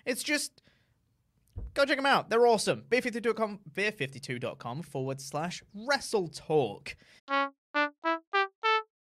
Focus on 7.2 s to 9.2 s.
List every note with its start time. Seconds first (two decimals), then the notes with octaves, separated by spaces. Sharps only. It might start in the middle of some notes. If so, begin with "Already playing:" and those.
7.30 C#4
7.75 D4
8.05 E4
8.34 G4
8.64 A4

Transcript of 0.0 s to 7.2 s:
It's just go check them out. They're awesome. Beer52.com, beer52.com forward slash wrestle talk.